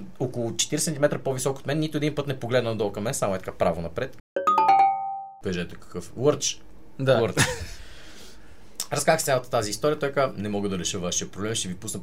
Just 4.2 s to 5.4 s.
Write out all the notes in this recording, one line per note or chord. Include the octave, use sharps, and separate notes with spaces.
C#5
D#6
A5
G5
G5